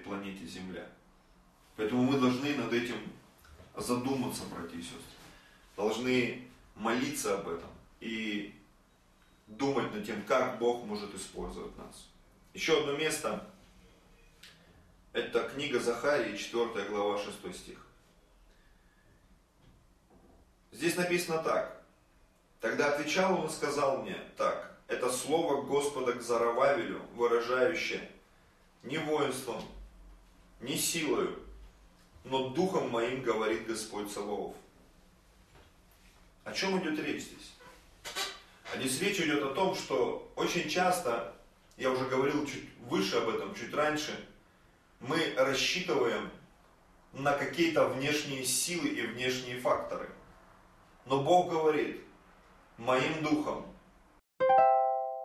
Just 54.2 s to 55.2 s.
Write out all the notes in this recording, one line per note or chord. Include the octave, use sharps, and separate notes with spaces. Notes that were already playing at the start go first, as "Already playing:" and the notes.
C5
G5
E5